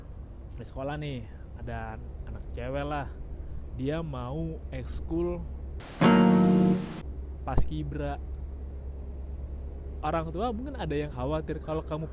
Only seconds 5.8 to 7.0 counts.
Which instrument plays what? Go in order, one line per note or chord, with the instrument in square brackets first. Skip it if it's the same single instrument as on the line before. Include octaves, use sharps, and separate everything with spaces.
[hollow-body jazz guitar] D#2 A2 F#3 A#3